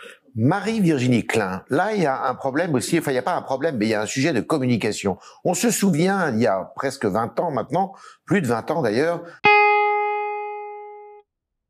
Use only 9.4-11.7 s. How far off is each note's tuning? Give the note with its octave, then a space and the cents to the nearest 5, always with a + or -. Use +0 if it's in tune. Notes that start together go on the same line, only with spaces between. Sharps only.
G#4 +5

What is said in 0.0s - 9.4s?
Marie-Virginie Klein, là il y a un problème aussi, enfin il n'y a pas un problème, mais il y a un sujet de communication. On se souvient, il y a presque 20 ans maintenant, plus de 20 ans d'ailleurs,